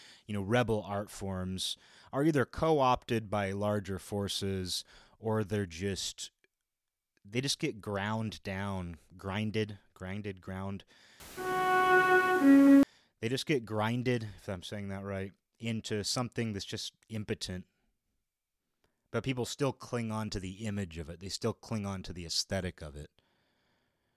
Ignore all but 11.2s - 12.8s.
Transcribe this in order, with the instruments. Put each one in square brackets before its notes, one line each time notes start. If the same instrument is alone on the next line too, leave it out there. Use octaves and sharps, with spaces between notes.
[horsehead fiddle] F#4
C#4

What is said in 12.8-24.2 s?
They just get grinded, if I'm saying that right, into something that's just impotent. But people still cling on to the image of it. They still cling on to the aesthetic of it.